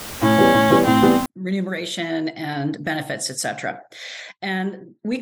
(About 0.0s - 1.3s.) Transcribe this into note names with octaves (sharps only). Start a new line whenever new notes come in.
A2 C#4
E3 G3 B3
A2
E3 G3 B3
A2 C4
E3 G3 B3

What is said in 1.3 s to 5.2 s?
remuneration and benefits, etc. And we